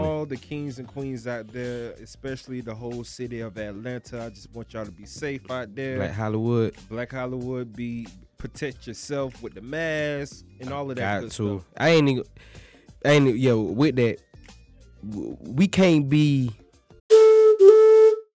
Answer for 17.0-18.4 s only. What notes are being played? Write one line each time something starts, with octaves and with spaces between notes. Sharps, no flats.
A4
G4
A4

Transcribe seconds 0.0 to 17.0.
all the kings and queens out there, especially the whole city of Atlanta. I just want y'all to be safe out there. Black Hollywood Black Hollywood, be protect yourself with the mask and all of that got to. stuff. I ain't even, I ain't yo with that. We can't be,